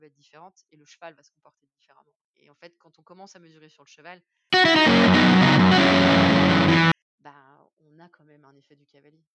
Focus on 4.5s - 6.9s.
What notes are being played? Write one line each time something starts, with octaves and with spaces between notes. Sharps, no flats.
F#4
E4
D#4
F#2 A#3 C#4
F#2
B3 D#4
F#3
C#3 B3 D#4
F#2
F#4
F#2 C#4 E4
E3
F#2
F#2
E3
E3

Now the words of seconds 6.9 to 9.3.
ben, on a quand même un effet du cavalier.